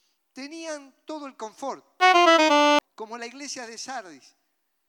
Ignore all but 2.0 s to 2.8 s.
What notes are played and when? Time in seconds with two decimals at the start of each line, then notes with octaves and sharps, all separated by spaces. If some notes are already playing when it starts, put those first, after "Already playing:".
2.02 F#4
2.14 F4
2.26 E4
2.38 D#4
2.50 D4